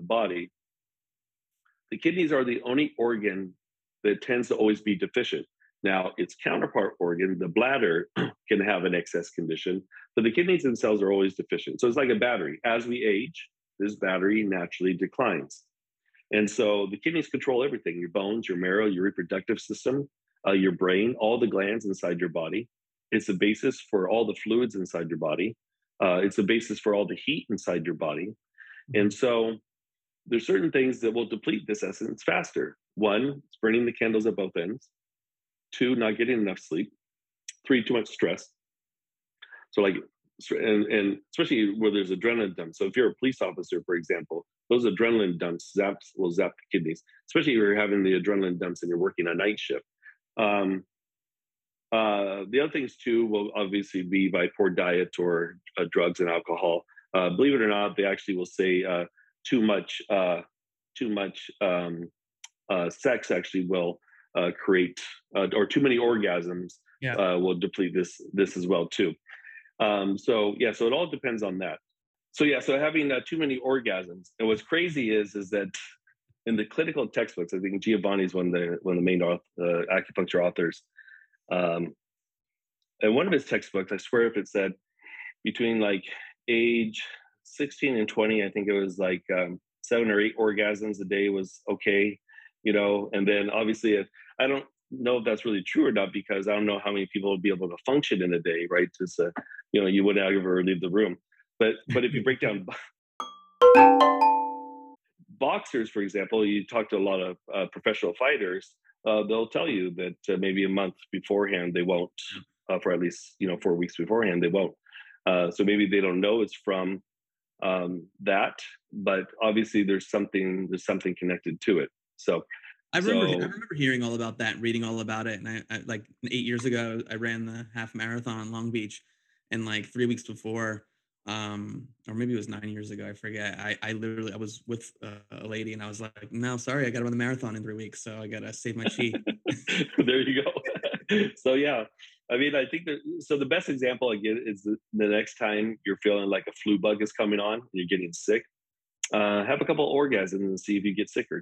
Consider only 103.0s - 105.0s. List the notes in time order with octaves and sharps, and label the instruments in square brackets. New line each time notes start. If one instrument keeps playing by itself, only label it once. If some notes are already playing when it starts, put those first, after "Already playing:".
[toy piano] D6
[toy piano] B4 [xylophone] C6
[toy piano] C#4 D#4 G#4 [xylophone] G5 A5 D#7
[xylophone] D5 C6 [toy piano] F#5
[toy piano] A5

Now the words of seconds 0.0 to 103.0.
body, the kidneys are the only organ that tends to always be deficient. Now, its counterpart organ, the bladder, can have an excess condition, but the kidneys themselves are always deficient. So it's like a battery. As we age, this battery naturally declines. And so the kidneys control everything your bones, your marrow, your reproductive system, uh, your brain, all the glands inside your body. It's the basis for all the fluids inside your body. Uh, it's the basis for all the heat inside your body. Mm-hmm. And so there's certain things that will deplete this essence faster. One, it's burning the candles at both ends. Two, not getting enough sleep. Three, too much stress. So like, and, and especially where there's adrenaline dumps. So if you're a police officer, for example, those adrenaline dumps zaps will zap the kidneys, especially if you're having the adrenaline dumps and you're working a night shift. Um, uh, the other things too will obviously be by poor diet or uh, drugs and alcohol. Uh, believe it or not, they actually will say uh, too much uh, too much um, uh, sex actually will uh, create uh, or too many orgasms yeah. uh, will deplete this this as well too. Um, so yeah, so it all depends on that. So yeah, so having uh, too many orgasms. And what's crazy is is that in the clinical textbooks, I think Giovanni is one of the one of the main uh, acupuncture authors. Um, and one of his textbooks, I swear if it said between like age 16 and 20, I think it was like um, seven or eight orgasms a day was okay, you know. And then obviously, if, I don't know if that's really true or not because I don't know how many people would be able to function in a day, right? Just uh, you know, you wouldn't ever leave the room. But but if you break down